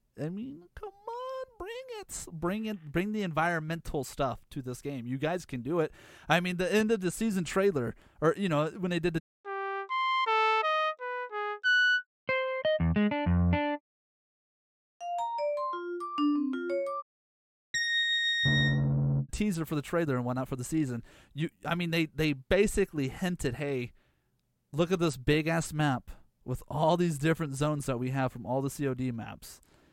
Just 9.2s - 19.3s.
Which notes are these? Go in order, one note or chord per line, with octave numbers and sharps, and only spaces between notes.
G4
C6
A4
D#5
B4
G#4
F#6
C5
D#5
E2
G#3
D4
F2
D4
F5
A#5
D5
C6
F4
D6
D4
C4
F4
C#5
D6
A#6
C#3 A3 D4